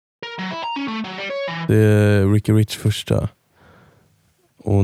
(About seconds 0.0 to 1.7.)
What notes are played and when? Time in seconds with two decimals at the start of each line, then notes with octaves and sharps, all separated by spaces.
0.23 A#4
0.39 F#3
0.52 E4
0.64 A#5
0.76 C#4
0.88 A3
1.04 F#3
1.18 G3
1.30 C#5
1.47 E3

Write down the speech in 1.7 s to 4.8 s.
är Ricky Rich första? Oh